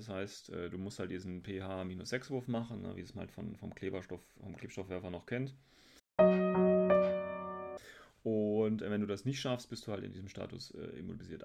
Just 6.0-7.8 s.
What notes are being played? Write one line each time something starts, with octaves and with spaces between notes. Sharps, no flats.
F#3 D#5
F#3
D5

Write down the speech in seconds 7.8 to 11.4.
Und äh, wenn du das nicht schaffst, bist du halt in diesem Status äh, immobilisiert